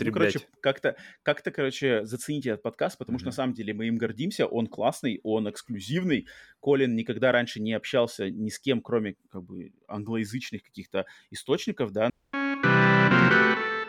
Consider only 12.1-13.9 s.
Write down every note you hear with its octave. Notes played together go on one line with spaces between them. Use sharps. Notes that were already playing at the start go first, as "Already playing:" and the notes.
C#4
C3 E3 G3 D4 B4
C3 F3 F#3 A#3 C4
A3 F#4 G4 B4
A4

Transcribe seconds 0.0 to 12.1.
Ну, короче, как-то, как-то, короче, зацените этот подкаст, потому mm-hmm. что на самом деле мы им гордимся. Он классный, он эксклюзивный. Колин никогда раньше не общался ни с кем, кроме как бы англоязычных каких-то источников, да,